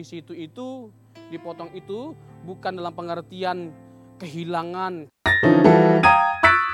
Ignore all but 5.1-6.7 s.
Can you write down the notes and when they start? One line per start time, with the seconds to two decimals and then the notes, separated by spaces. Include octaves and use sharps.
5.26 A6 A#6
5.43 D3 E3 F3 C#4 D#4
5.64 E3 F3 G3 F#4 A4
6.03 F5 G5 A#5 D#6 G#6 D#7
6.43 C#6 E6 F#6 A6 B6 D7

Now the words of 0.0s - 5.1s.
di situ itu, dipotong itu bukan dalam pengertian kehilangan